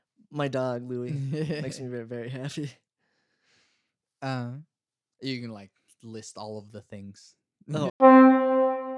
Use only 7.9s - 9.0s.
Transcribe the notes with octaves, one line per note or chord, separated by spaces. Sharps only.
C4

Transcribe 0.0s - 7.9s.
my dog Louis makes me very very happy. Um, you can like list all of the things. Oh,